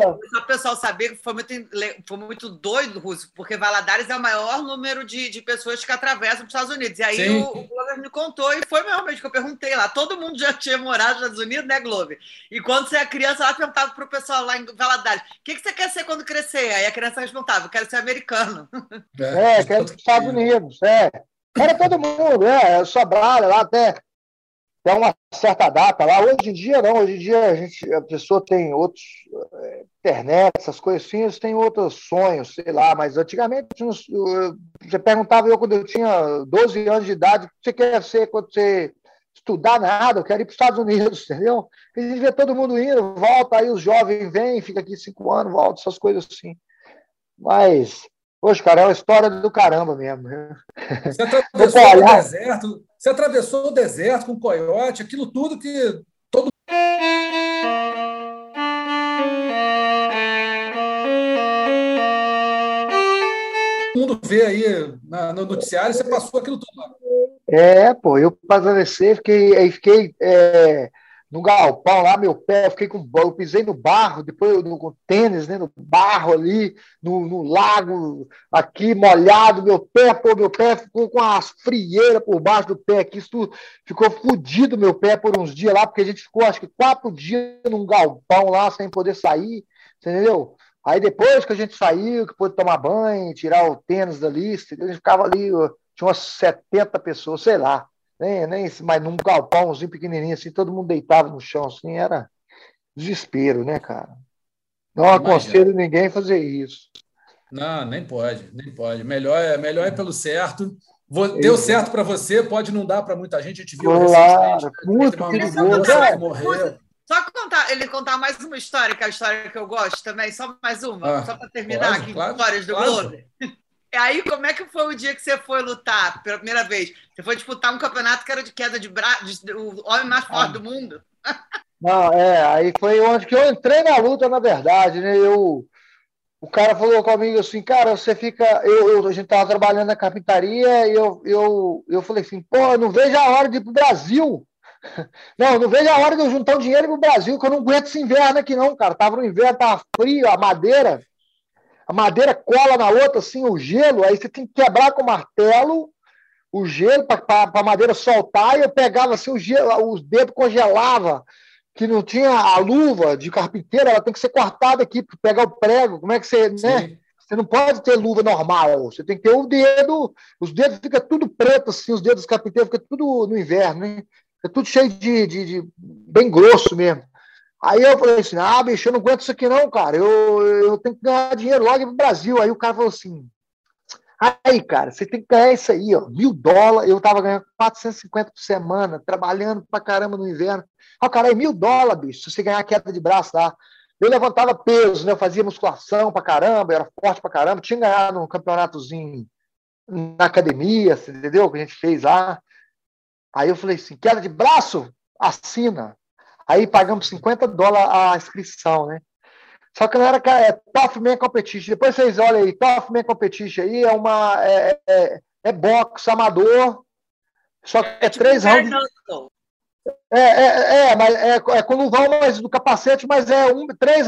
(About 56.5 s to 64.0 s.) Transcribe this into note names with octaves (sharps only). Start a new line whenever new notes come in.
F4
E4
E4
A#3
A#3
D4
D4
C#4
A#3
A3
A#3
C#4
A#3
C#4
A#3
G4
A4
A4